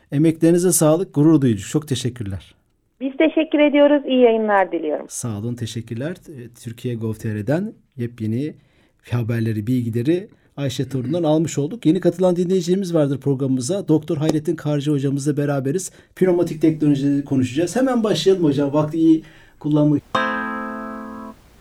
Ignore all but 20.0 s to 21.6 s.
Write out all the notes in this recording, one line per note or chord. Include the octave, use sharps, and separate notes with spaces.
A3 C4 E4 C5 D#6 E6 G#6